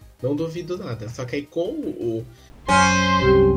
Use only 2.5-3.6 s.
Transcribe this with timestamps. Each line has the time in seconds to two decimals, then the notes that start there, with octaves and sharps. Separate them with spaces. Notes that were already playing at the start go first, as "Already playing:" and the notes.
2.68 F#2 C#4 C5 C6
3.22 C2 F#2 G4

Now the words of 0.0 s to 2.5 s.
Não duvido nada. Só que aí com o,